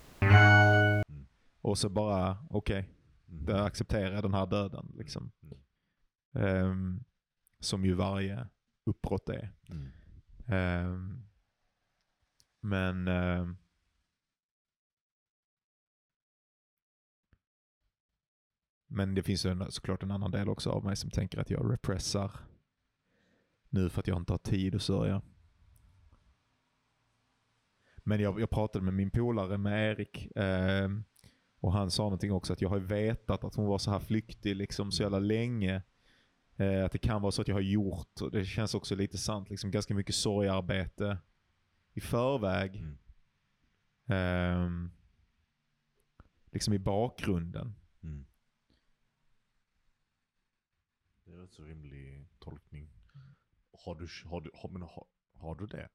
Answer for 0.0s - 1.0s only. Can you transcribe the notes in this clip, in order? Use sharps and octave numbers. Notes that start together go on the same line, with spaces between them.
G2
G#2 F#5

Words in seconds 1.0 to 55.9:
Mm. Och så bara, okej, Mm. där accepterar jag den här döden. Liksom. Ehm, som ju varje uppbrott är. Ehm, men ehm, Men det finns en, såklart en annan del också av mig som tänker att jag repressar nu för att jag inte har tid att sörja. Men jag, jag pratade med min polare, med Erik, ehm, och han sa någonting också att jag har vetat att hon var så här flyktig liksom så jävla länge. Eh, att det kan vara så att jag har gjort, och det känns också lite sant, liksom ganska mycket sorgarbete i förväg. Mm. Ehm, liksom i bakgrunden. Mm. Det är rätt så rimlig tolkning. Har du, har du, har, men har, har du det?